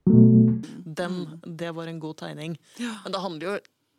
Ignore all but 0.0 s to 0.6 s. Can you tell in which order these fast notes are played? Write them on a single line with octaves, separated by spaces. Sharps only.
F#3 A3 B2